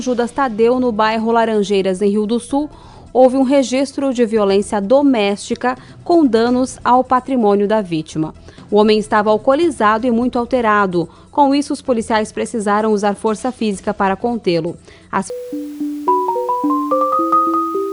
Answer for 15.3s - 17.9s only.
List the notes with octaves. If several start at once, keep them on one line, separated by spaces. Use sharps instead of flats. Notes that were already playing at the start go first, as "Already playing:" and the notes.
Already playing: B4
D4
D4
F#4 B5
A#5
B4
B5
D4
C6
C5 D6
D6
D#6
E4
D#6
E4
D#6
G4